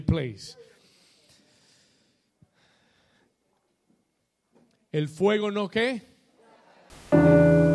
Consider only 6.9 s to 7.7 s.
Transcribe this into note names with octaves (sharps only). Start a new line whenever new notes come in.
E2 C#3 E3 D4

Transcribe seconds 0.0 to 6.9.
place. El fuego no qué?